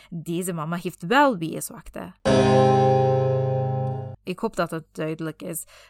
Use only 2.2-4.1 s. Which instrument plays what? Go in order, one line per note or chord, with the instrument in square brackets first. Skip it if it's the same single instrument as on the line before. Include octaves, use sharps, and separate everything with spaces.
[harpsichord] G#2 C3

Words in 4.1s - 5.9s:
Ik hoop dat het duidelijk is.